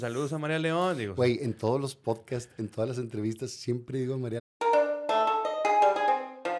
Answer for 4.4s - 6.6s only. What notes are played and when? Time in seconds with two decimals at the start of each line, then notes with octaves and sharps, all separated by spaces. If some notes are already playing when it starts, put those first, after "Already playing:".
4.61 A#4
4.73 D4
5.09 A3
5.27 A4
5.45 D#5
5.65 G#4
5.82 G3
5.96 G#4
6.08 C4
6.45 F3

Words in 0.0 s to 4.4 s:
Saludos a María León. Digo, Güey, en todos los podcasts, en todas las entrevistas, siempre digo a María